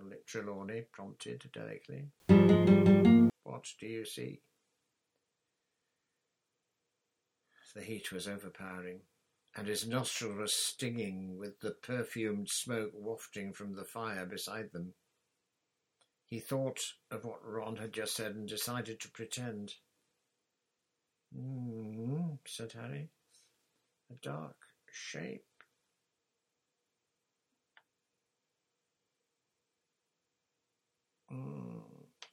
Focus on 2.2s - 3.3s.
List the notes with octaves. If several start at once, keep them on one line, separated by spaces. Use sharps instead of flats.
G#2 F3 G3
G#3
G3
G3
A#3